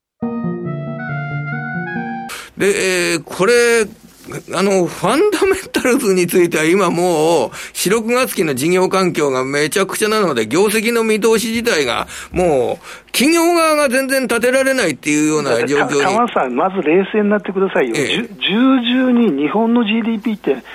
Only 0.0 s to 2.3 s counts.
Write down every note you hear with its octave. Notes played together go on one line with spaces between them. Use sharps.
A#3 D#5
F3
D3 E5
A#3
F#5
D3 F5
D3
F5
A#3 F#5
F3
G#5
A#3 G5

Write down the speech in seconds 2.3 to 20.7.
た。で、えー、これ、あの、ファンダメンタルズについては今もう、4、6月期の事業環境がめちゃくちゃなので、業績の見通し自体が、もう、企業側が全然立てられないっていうような状況に。川さん、まず冷静になってくださいよ。ええ、10に日本の GDP って